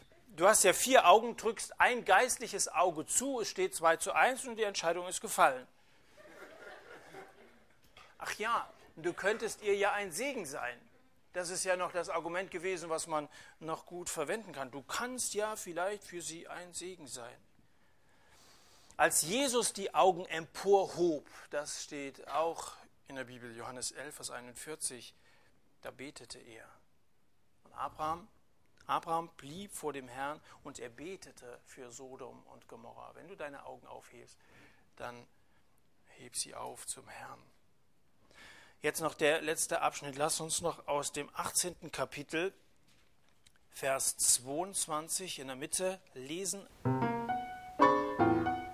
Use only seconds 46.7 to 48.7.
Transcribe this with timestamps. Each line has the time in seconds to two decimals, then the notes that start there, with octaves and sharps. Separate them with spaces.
46.85 C3
47.02 A#3
47.29 F#5
47.79 D4 G#4 C5 B5 C#6 A6
48.19 E2 A2 F4 G5
48.46 F#5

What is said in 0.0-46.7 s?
du hast ja vier Augen, drückst ein geistliches Auge zu, es steht 2 zu 1 und die Entscheidung ist gefallen. Ach ja, du könntest ihr ja ein Segen sein. Das ist ja noch das Argument gewesen, was man noch gut verwenden kann. Du kannst ja vielleicht für sie ein Segen sein. Als Jesus die Augen emporhob, das steht auch in der Bibel, Johannes 11, Vers 41, da betete er. Und Abraham, Abraham blieb vor dem Herrn und er betete für Sodom und Gomorra. Wenn du deine Augen aufhebst, dann heb sie auf zum Herrn. Jetzt noch der letzte Abschnitt. Lass uns noch aus dem 18. Kapitel, Vers 22 in der Mitte lesen.